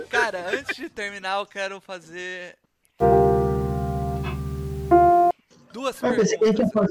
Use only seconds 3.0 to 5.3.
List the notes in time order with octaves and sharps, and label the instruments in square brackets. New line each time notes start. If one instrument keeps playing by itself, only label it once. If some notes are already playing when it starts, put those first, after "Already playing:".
Already playing: [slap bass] D2 C3 G3 [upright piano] F4 G4 A#4
[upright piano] G4
F4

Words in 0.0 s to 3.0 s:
Cara, antes de terminar, eu quero fazer